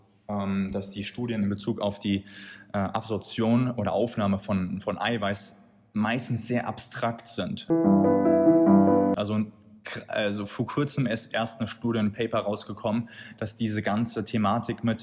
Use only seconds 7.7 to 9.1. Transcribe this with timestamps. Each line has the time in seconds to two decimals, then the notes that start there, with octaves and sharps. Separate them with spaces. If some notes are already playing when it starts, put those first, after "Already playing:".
Already playing: E3
7.84 G2
8.04 B3
8.25 E4
8.46 E3
8.66 G2
8.87 B3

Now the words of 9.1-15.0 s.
Also also vor kurzem ist erst eine Studie, ein Paper rausgekommen, dass diese ganze Thematik mit